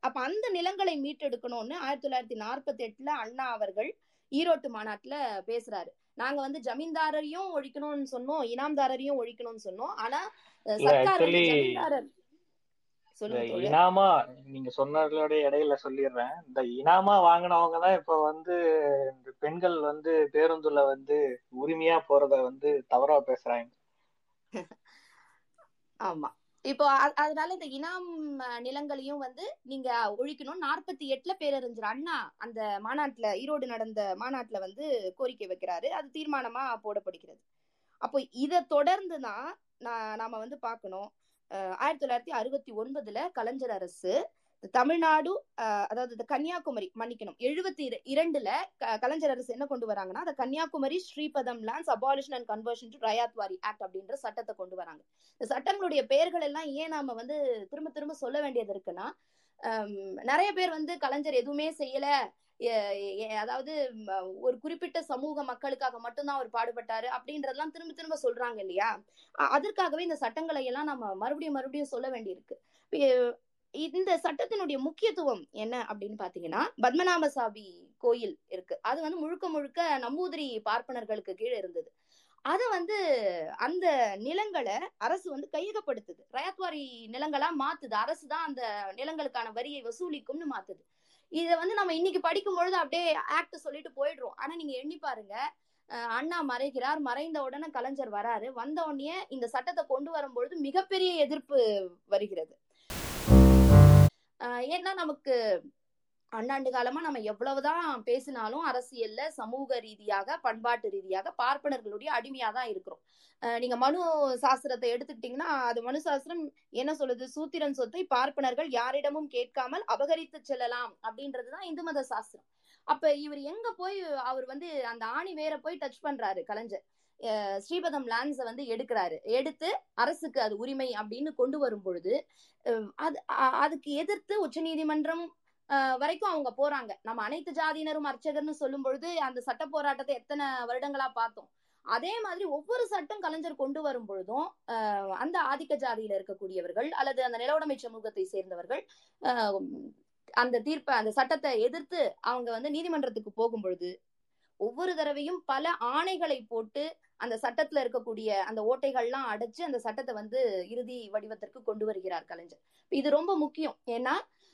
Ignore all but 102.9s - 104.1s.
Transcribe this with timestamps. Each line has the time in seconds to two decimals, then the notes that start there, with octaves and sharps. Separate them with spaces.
103.28 C2
103.68 G2 D3